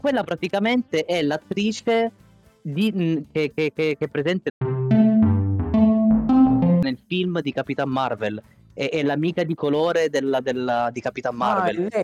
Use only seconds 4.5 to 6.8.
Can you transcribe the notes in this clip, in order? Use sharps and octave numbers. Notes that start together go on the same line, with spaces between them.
C3
A3
G2
E2
A3
G#1
C4
E1
F3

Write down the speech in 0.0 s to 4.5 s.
quella praticamente è l'attrice di- mh, che, che- che- che è presente